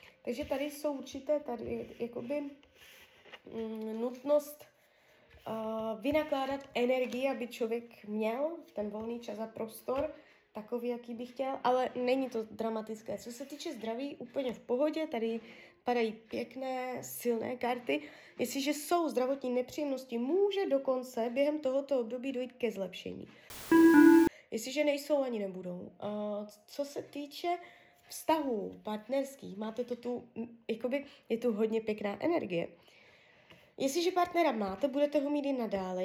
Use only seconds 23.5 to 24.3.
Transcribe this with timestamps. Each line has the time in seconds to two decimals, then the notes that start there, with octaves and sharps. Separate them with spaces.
23.72 E4
23.94 D4